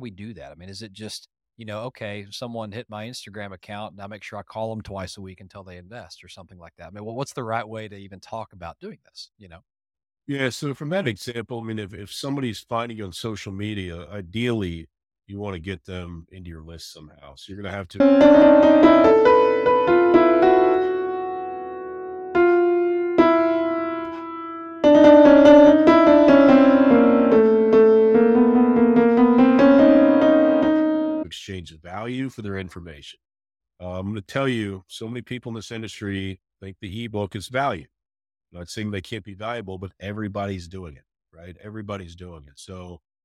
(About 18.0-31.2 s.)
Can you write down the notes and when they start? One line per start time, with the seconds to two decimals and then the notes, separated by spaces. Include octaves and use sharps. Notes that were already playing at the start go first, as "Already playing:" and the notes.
Already playing: C4 C#4
18.21 D4
18.34 D#4
18.42 D4
18.63 D#4
18.83 E4
19.04 A4
19.25 B4
19.66 B4
19.87 F4
20.14 E4
20.42 F#4
22.35 F4
23.18 E4
24.84 D4
24.95 D#4
25.04 D4
25.25 C#4
25.45 D4
25.66 D#4
25.87 E4
26.07 D4
26.28 C#4
26.48 C4
26.90 A#3
27.32 A3
27.73 A3
28.14 A#3
28.35 B3
28.55 B3
28.76 A#3
28.96 A#3
29.17 B3
29.38 C4
29.59 C#4
29.79 D#4
30.21 D#4
30.62 D#4